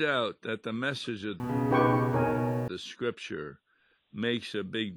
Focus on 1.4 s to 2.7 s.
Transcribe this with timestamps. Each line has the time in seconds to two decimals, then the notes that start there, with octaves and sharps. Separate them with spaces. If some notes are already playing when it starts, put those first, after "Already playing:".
Already playing: B2
1.49 C#3
1.70 B2 D#4 G4 B4 G5 C#6
2.13 B2 D#4 A#4 C#5 G#5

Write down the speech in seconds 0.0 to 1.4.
doubt that the message of